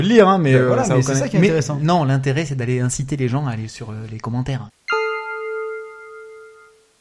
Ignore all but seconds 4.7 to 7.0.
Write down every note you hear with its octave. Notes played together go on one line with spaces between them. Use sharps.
A4 D#6 F6 C7